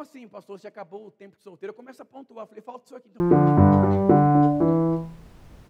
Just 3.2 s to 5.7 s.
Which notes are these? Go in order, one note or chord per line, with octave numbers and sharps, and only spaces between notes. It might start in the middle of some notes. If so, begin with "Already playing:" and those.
Already playing: F3
D3
G2
G3
D3
D4
E3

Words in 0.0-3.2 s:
assim, pastor, se acabou o tempo de solteiro? Eu começo a pontuar. Eu falei, falta isso aqui. Então